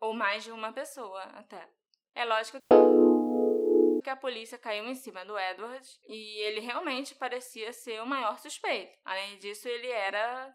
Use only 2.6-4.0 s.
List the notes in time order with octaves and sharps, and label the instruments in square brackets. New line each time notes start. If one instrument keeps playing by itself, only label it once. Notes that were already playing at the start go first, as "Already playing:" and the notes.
[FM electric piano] B3 D#4 F4 G#4 A4